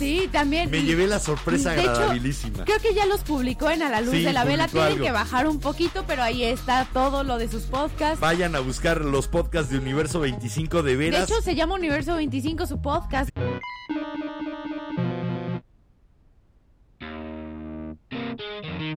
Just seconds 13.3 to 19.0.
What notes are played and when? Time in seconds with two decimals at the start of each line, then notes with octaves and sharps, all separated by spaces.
13.36 F#2 B2 B4
13.61 B5 C7
13.89 D4 D#4
14.97 B2 F3
17.02 D#2
18.12 C3 A#3
18.39 G#3
18.64 F2 D#3
18.80 D#3